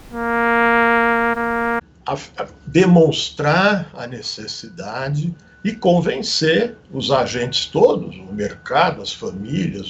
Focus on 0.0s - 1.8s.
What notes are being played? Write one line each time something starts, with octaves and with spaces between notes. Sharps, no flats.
A#3
A#3